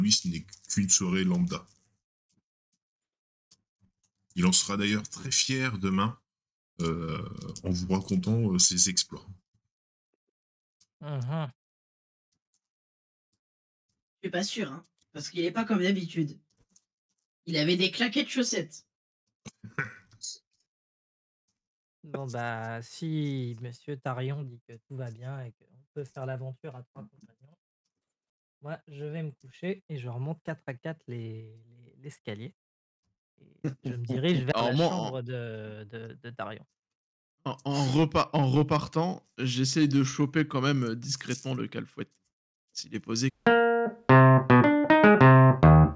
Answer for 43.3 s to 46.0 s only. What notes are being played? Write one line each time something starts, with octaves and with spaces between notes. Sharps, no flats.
A#3
C3
B2
D4
D#4
G#3
C3
D#2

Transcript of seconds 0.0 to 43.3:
lui, ce n'est qu'une soirée lambda. Il en sera d'ailleurs très fier demain euh, en vous racontant euh, ses exploits. Mhm. Je suis pas sûr. Hein. Parce qu'il est pas comme d'habitude. Il avait des claquettes chaussettes. Bon, bah, si Monsieur Tarion dit que tout va bien et qu'on peut faire l'aventure à trois compagnons, moi, je vais me coucher et je remonte 4 à 4 les- les- l'escalier. Et je me dirige vers Alors la moi, chambre de, de, de Tarion. En, en repa- en repartant, j'essaye de choper quand même discrètement le calfouette. S'il est posé